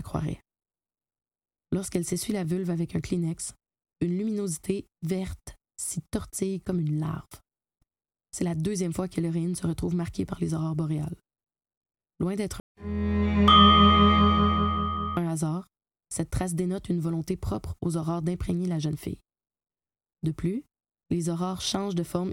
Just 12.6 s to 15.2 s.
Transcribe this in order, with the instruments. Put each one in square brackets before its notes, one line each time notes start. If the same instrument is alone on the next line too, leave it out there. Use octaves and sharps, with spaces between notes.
[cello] E2 G#3
[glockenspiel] D6 D#6 G7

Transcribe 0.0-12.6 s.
croirait. Lorsqu'elle s'essuie la vulve avec un Kleenex, une luminosité verte s'y tortille comme une larve. C'est la deuxième fois que l'héroïne se retrouve marquée par les aurores boréales. Loin d'être